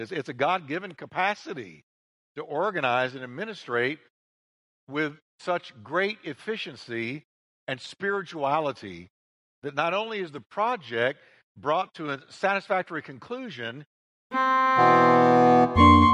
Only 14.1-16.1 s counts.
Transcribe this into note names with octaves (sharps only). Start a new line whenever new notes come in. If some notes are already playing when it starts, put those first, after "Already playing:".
C4
B2 E3 B3
F2 A#3 D4 C6 C#6